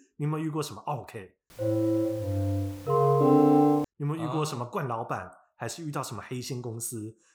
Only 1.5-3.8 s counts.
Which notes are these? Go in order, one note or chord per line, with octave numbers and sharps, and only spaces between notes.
A2 C5
G2
C#3 A#4 C6
D3 C4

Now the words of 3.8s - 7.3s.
你有没有遇过什么惯老板，哦、还是遇到什么黑心公司